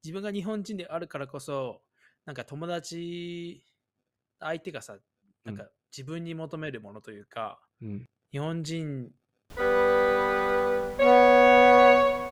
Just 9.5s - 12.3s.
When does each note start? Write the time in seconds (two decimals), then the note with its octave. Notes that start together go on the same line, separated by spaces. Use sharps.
9.58 G3 B3 B4
11.00 B3 C#5